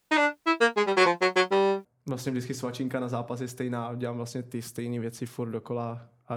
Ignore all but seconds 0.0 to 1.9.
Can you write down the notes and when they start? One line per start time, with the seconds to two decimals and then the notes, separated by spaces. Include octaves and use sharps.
0.11 D#4
0.17 D4
0.46 E4
0.61 A#3
0.77 G#3
0.87 G3
0.97 F#3
1.06 F3
1.21 F#3
1.36 F#3
1.51 G3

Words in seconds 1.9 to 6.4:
vlastně vždycky svačinka na zápas je stejná, dělám vlastně ty stejné věci furt dokola a